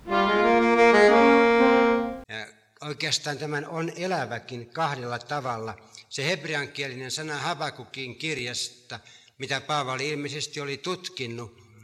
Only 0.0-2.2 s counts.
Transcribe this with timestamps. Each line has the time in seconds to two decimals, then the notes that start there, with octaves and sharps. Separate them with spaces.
0.09 G3 F4
0.27 G#3
0.42 A#3
0.60 A#3
0.76 A#3
0.93 G#3
1.09 A#3 C#4
1.60 C4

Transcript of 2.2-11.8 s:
oikeastaan tämän on eläväkin kahdella tavalla. Se hebreankielinen sana Habakukin kirjasta, mitä Paavali ilmeisesti oli tutkinnut,